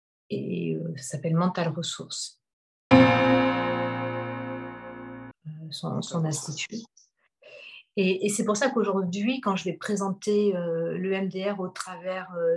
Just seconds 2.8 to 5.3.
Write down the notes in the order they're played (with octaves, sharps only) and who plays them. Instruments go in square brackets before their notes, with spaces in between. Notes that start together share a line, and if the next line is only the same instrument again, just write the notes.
[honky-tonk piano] A#1 C4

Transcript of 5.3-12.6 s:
son, son institut. Et, c'est pour ça qu'aujourd'hui, quand je vais présenter euh, le MDR au travers euh,